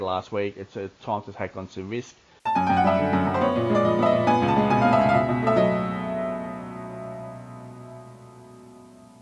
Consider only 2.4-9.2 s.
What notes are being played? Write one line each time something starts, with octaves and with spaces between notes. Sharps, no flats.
A5
F#2 G#5
F#2 G5
F#5
G3 E5
D3
F#2
F#2
C5
B3 C#5
A#2
G#3 D5
F3 D#5
B3 E5
D#5
A#2
B3 G#5
C#2
A5
G#3
B2 G#5
B3 F5
E5
C#2
F5
B2 E5
B2
A3 E5
F#3 D#5